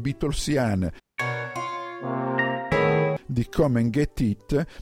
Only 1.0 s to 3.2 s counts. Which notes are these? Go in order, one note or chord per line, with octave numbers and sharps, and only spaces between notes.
B2 D4 A#4 C#5
F4
C3 A#3
A#5
A2 D#3 A3 B3 C4 E4 G#4 C#5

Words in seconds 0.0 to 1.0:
Beatlesiana